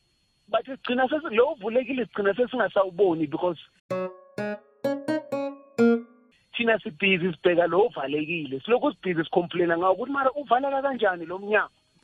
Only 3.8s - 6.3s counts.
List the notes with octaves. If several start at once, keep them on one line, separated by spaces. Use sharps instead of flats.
F#3
G#3
C#4
D#4
C#4
A#3